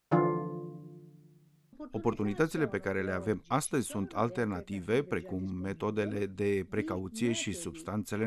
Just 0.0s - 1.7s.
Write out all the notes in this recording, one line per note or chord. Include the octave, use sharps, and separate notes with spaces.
D3 E3 F3 D4 F4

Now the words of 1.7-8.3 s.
Oportunități Posibilitățile pe care le avem astăzi sunt alternative, precum metodele de precauție și substanțele